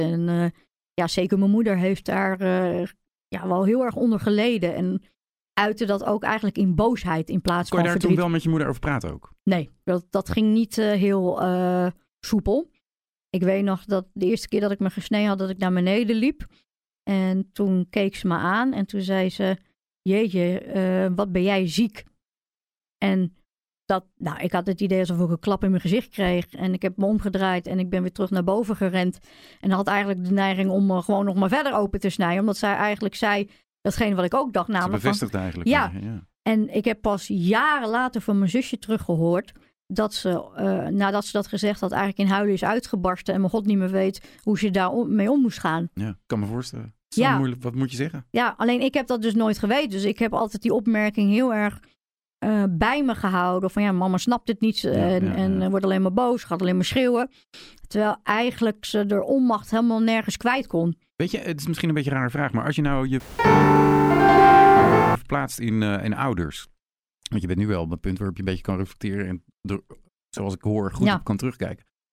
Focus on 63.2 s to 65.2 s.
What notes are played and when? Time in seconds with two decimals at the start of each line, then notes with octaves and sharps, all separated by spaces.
63.39 A#4
63.44 D2 D3 G3 A4
64.10 F4
64.19 G4
64.29 F4
64.38 G4
64.47 F4
64.76 A#1 A2 E3 F4
64.92 A4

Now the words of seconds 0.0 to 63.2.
En eh, ja, zeker mijn moeder heeft daar eh, ja, wel heel erg onder geleden. En uitte dat ook eigenlijk in boosheid in plaats Kon je van daar toen verdriet. wel met je moeder over praten ook? Nee, dat, dat ging niet eh, heel soepel. Ik weet nog dat de eerste keer dat ik me gesneden had, dat ik naar beneden liep. En toen keek ze me aan en toen zei ze: Jeetje, wat ben jij ziek? En dat, nou, ik had het idee alsof ik een klap in mijn gezicht kreeg. En ik heb me omgedraaid en ik ben weer terug naar boven gerend. En had eigenlijk de neiging om me gewoon nog maar verder open te snijden. Omdat zij eigenlijk zei datgene wat ik ook dacht. Ze Namelijk van, bevestigde eigenlijk. Ja. ja. en ik heb pas jaren later van mijn zusje teruggehoord. Dat ze, eh, nadat ze dat gezegd had, eigenlijk in huilen is uitgebarsten. En mijn god niet meer weet hoe ze daar om- mee om moest gaan. Ja, ik kan me voorstellen. Ja. moeilijk. Wat moet je zeggen? Ja, alleen ik heb dat dus nooit geweten. Dus ik heb altijd die opmerking heel erg eh, bij me gehouden. Van ja, mama snapt het niet. En, Ja, ja, en eh, wordt alleen maar boos, gaat alleen maar schreeuwen. Terwijl eigenlijk ze er onmacht helemaal nergens kwijt kon. Weet je, het is misschien een beetje een rare vraag, maar als je nou je